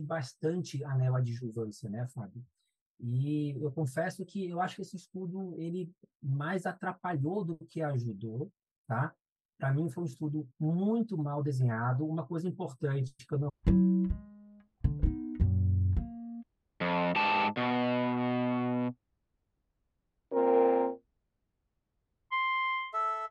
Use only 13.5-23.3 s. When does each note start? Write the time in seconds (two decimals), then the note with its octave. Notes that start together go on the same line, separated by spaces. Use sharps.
13.67 F#3 E4
14.10 G#3
14.84 D3
15.03 B3 D#4
15.40 F#2 A#2
15.97 A#3
16.81 F2
17.16 G#2 G4 A5
17.57 B2
20.33 A#2 C4 A#4
22.32 C6
22.93 A4 E5